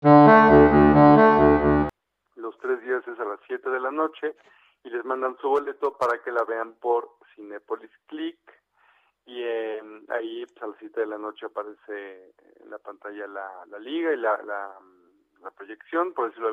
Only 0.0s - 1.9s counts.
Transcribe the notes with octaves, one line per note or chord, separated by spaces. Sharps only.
D3
A3
D2
D2
D3
A3
D2
D2